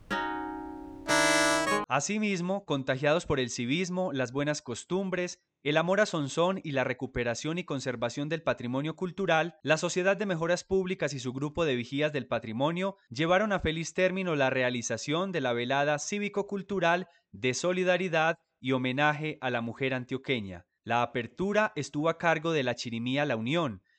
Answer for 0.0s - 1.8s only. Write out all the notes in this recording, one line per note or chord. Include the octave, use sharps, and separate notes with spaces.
C#4 D#4 F#4
D#3 D4 E4
G#3 C#5 D#5